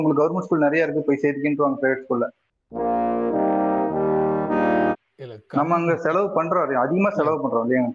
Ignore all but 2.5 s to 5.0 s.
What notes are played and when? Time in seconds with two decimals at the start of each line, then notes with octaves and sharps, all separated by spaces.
2.71 A#1 A#2 A#3
3.30 C3 G3 A#3 D#4
3.88 D#2 D#3 G3
4.47 A#1 A#2 G3 A#3 D#4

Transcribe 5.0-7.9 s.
நம்ம அங்க செலவு பண்றோம் அதிகமா செலவு பண்றோம் இல்லையா?